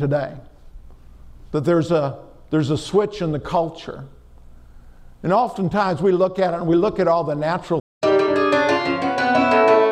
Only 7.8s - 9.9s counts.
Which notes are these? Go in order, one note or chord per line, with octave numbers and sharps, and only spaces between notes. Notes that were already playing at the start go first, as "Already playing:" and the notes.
G3 D#4
G3
D4
G#4
C#4 D4
C#4 F4
F3 C#4
B3 C#4
B3 C4
C#4 E4
A2
A3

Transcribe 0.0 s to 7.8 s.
today. That there's a, there's a switch in the culture. And oftentimes we look at it and we look at all the natural